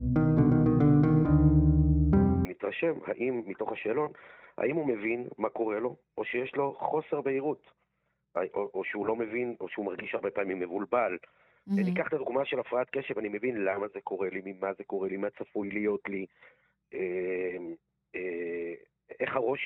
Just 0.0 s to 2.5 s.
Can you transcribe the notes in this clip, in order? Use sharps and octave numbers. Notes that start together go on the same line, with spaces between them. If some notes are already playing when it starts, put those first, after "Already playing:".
Already playing: C2 B2
D#3
C2 B2 D3
D#3
D#3
D3
D#3
D2 D3 D#3
F2 C3 G3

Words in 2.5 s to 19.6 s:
מתרשם האם, מתוך השאלון, האם הוא מבין מה קורה לו, או שיש לו חוסר בהירות, או, או שהוא לא מבין, או שהוא מרגיש הרבה פעמים מבולבל. Mm-hmm. אני אקח את הדוגמה של הפרעת קשב, אני מבין למה זה קורה לי, ממה זה קורה לי, מה צפוי להיות לי, אה, אה, איך הראש